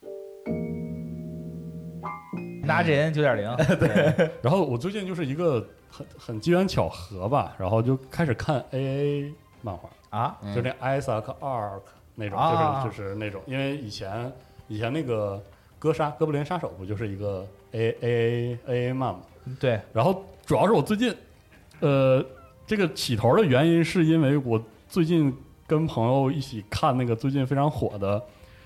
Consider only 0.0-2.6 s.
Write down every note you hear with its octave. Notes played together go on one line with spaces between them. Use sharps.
G4 A4 D5
E1 F2 A#3 G#4 D#5 C#7
G#5 B5 C6 D6 C7
A#1 D#7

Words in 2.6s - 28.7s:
拿 JN 九点零， 对，然后我最近就是一个很很机缘巧合吧，然后就开始看 AA 漫画，啊，嗯就那 Isaac Arc 那种，啊就是就是那种，因为以前以前那个 哥杀哥布林杀手不就是一个 A A A A 漫嘛，对，然后主要是我最近，呃，这个起头的原因是因为我最近跟朋友一起看那个最近非常火的